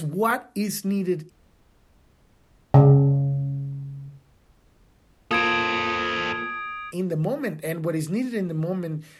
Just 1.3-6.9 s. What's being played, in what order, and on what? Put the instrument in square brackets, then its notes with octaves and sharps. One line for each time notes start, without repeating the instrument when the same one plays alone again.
[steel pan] C#3
[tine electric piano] A#3 F4 [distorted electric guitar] A4 C5 [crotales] D#6 G#6 D7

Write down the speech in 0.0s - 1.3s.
what is needed